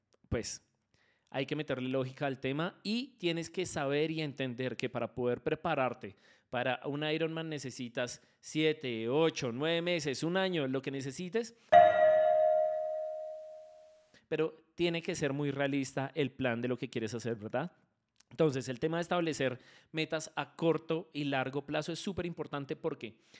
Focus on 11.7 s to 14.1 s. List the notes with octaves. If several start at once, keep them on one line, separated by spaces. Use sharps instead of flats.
D#5 F5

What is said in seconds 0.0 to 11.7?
Pues hay que meterle lógica al tema y tienes que saber y entender que para poder prepararte para un Ironman necesitas 7, 8, 9 meses, un año, lo que necesites,